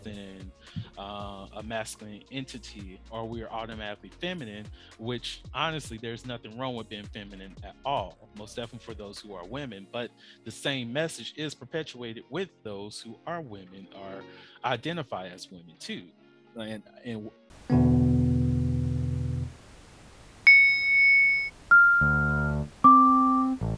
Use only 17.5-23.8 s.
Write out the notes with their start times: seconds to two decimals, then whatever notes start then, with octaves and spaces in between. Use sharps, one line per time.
17.70 E2 B2 D3 B3
20.47 C#7
21.71 F6
22.01 D2
22.84 C4 D6
23.61 A1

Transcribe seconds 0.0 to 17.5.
than uh, a masculine entity or we're automatically feminine which honestly there's nothing wrong with being feminine at all most definitely for those who are women but the same message is perpetuated with those who are women or identify as women too. And and